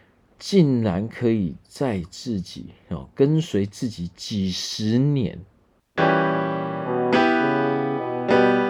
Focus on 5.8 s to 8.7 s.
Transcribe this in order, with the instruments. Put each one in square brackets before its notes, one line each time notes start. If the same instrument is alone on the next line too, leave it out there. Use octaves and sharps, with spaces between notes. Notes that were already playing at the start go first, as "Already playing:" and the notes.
[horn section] A#2 [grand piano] E3 G3 C#4 G4 B4
[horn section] A#2
B2
[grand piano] B3 E4 G4 B4
[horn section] C#3
B2
[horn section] B2 [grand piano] G3 B3 G4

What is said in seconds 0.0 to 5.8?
竟然可以在自己啊跟随自己几十年，